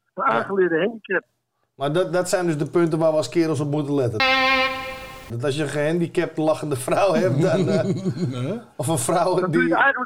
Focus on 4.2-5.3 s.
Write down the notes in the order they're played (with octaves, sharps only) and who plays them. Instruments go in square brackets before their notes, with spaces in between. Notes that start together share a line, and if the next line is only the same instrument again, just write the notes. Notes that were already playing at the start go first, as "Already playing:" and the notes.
Already playing: [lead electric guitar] C4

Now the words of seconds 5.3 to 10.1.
Dat als je een gehandicapt lachende vrouw hebt, dan, eh, of een vrouw die het